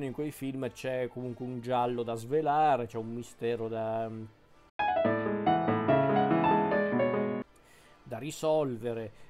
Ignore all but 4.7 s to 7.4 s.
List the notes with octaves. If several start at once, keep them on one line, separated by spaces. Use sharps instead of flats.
G#5
F#5
E5
A2 D5
G#3
E3 F#5
A2
C#3 E5
G#3
F#5
E3
A5
G#3
G#3 D5
B2
C#5
G#3